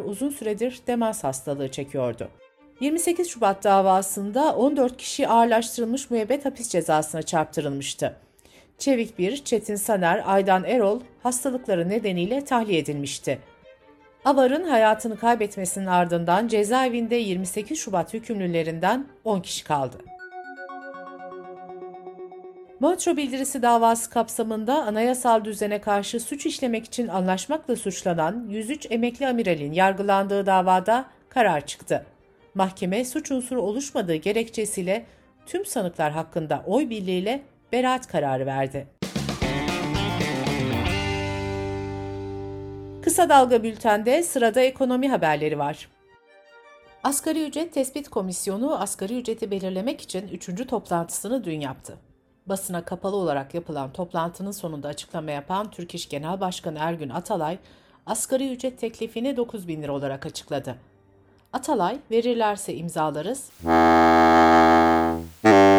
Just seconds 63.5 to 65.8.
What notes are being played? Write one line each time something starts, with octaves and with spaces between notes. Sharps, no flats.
E2
A2
G2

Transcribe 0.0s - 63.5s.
uzun süredir demans hastalığı çekiyordu. 28 Şubat davasında 14 kişi ağırlaştırılmış müebbet hapis cezasına çarptırılmıştı. Çevik bir Çetin Saner, Aydan Erol hastalıkları nedeniyle tahliye edilmişti. Avar'ın hayatını kaybetmesinin ardından cezaevinde 28 Şubat hükümlülerinden 10 kişi kaldı. Montreux bildirisi davası kapsamında anayasal düzene karşı suç işlemek için anlaşmakla suçlanan 103 emekli amiralin yargılandığı davada karar çıktı. Mahkeme suç unsuru oluşmadığı gerekçesiyle tüm sanıklar hakkında oy birliğiyle beraat kararı verdi. Kısa Dalga Bülten'de sırada ekonomi haberleri var. Asgari Ücret Tespit Komisyonu asgari ücreti belirlemek için 3. toplantısını dün yaptı. Basına kapalı olarak yapılan toplantının sonunda açıklama yapan Türk İş Genel Başkanı Ergün Atalay, asgari ücret teklifini 9 bin lira olarak açıkladı. Atalay, verirlerse imzalarız,